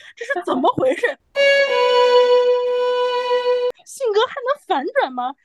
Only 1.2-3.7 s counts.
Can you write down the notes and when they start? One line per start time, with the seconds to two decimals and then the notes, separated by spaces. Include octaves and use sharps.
1.37 C#5
1.70 B4
2.70 B4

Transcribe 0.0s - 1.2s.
这是怎么回事？